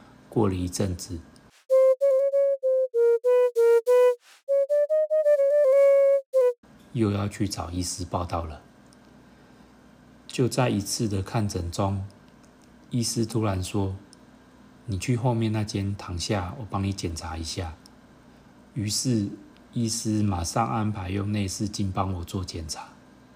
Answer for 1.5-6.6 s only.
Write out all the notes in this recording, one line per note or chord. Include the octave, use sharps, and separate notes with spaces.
C5
C#5
C5
C#5
C#5
C5
A#4
B4
A#4
B4
C#5
D5
D#5
D#5
D5
C#5
D5
C5
C#5
C5
B4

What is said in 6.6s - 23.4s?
又要去找医师报道了。就在一次的看诊中，医师突然说：“你去后面那间躺下，我帮你检查一下。”于是医师马上安排用内视镜帮我做检查。